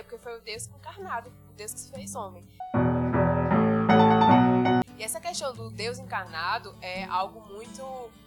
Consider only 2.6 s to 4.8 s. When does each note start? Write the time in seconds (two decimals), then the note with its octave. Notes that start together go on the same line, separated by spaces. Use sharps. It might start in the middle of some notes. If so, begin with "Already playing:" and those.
Already playing: F#5
2.74 E1 E2 B2
3.13 E1 E2 B2
3.51 A1 A2 A3
3.89 A1 A2 A3 F#5
3.99 A5
4.10 F#5
4.21 A5
4.27 B1 B2 F#3 F#5
4.65 B2 F#3 F#5